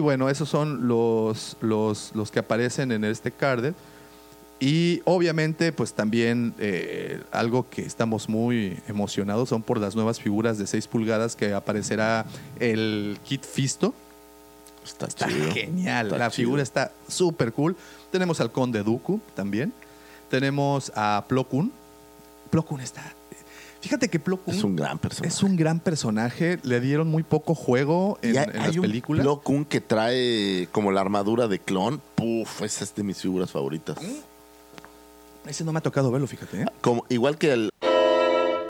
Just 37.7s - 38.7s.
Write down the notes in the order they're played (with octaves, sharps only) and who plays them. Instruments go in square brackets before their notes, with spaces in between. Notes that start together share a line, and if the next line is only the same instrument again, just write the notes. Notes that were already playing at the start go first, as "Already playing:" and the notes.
[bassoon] F2 [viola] E4 [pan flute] D#5